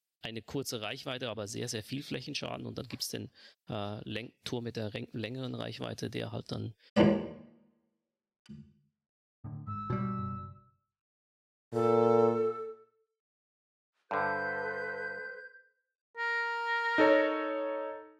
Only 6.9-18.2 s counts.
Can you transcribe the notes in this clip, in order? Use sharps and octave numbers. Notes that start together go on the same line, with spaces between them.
A#1 D#2 E3 G#3 B3 D5
A2 D3
G#1 G#2 G#3 E6
B2 G3
F#1
A#2 A4
G2 D3 A4 B4 C5 G6
A#4
D#4 A4 C#5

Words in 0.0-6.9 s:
eine kurze Reichweite, aber sehr, sehr viel Flächenschaden. Und dann gibt es den äh, Turm mit der längeren Reichweite, der halt dann